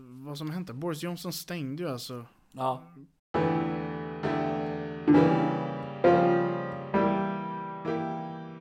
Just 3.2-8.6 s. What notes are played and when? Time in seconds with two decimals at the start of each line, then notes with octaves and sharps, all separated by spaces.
3.34 E2 D3 E3 A3 E4 G4
4.23 E2 D3 A3 E4 G4
5.08 D3
5.14 C#3 E3 G3 A#3 C#4 G4
6.04 C#3 F3 G3 A#3 C#4 G4
6.94 E3 G3 A#3 E4 G4
7.85 E3 A#3 E4 G4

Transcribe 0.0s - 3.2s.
vad som hände? Boris Johnson stängde ju alltså ja,